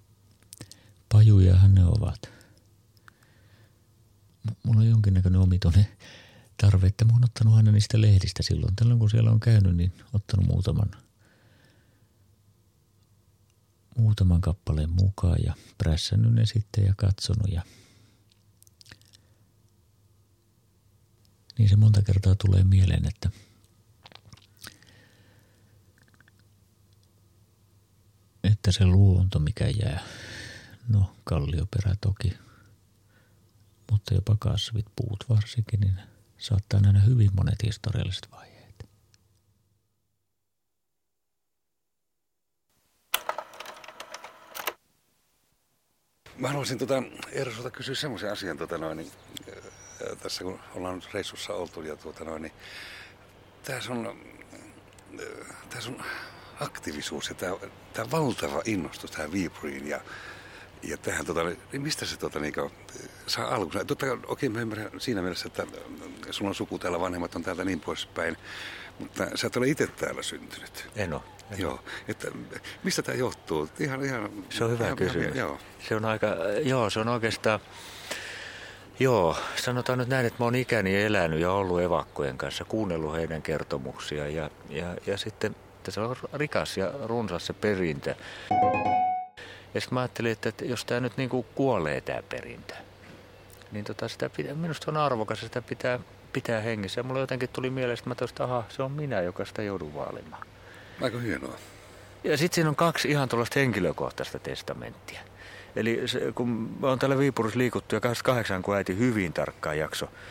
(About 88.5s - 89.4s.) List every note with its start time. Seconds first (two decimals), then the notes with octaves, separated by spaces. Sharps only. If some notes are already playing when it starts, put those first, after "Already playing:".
88.51 F#5
88.62 C5
88.74 G#5
88.85 F#5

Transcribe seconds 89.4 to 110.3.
Ja sitten mä ajattelin, että, että jos tämä nyt niin kuin kuolee tämä perintö, niin tota sitä pitää, minusta on arvokas sitä pitää, pitää hengissä. Ja mulla jotenkin tuli mieleen, että mä tosta, aha, se on minä, joka sitä joudun vaalimaan. Aika hienoa. Ja sitten siinä on kaksi ihan tuollaista henkilökohtaista testamenttia. Eli se, kun oon täällä Viipurissa liikuttu ja 28, kun äiti hyvin tarkkaan jakso,